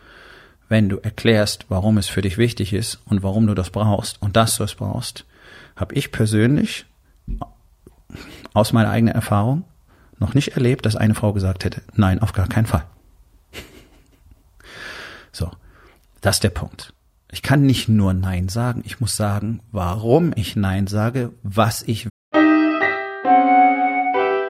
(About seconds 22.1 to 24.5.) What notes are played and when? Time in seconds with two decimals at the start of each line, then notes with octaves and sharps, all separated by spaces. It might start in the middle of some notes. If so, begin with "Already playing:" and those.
22.34 D#4 G4 D#5 E5
22.81 G4 A#6 B6
23.25 C4 C#4 G#4 F#5
24.14 G4 B4 E5